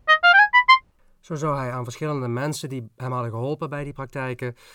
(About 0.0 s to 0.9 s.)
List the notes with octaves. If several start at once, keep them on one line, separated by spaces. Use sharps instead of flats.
D#5
F5
G5
G#5
B5
C6